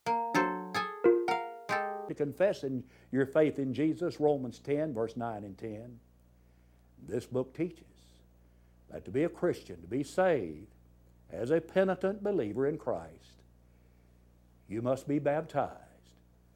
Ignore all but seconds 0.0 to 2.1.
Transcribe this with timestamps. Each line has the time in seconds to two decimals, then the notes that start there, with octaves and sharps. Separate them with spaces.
0.06 A#3
0.34 F#3 D4 F#4 A4 C5
0.74 G#4 A4 G#5
1.04 F4 A#4
1.28 A#4 F5 F#5
1.69 G#3 G4 A4